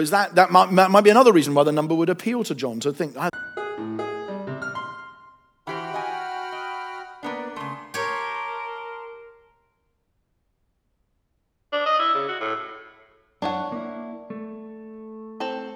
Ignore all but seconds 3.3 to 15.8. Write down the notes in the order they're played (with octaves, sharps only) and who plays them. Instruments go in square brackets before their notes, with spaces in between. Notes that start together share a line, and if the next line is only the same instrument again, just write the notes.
[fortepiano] F#6
G#4
A2
G#4
G3
C3
F6
C6
[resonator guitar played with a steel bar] E3 G4 C5 [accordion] F#4 G5 F6 [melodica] F#5 B5
[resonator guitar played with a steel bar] D#5 G#5
D#5
[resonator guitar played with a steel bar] A#3 B3 D4 [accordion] D5
[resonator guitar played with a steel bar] C#3 A3 [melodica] C6
[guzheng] G4 C#5 [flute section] A#4 A5 C6
[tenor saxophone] D4
D#5
E4
C#3
F#4
A2
[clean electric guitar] F#2 [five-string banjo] D4 C#5 F#5
[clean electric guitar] A#3 E4
A3
[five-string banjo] C4 A4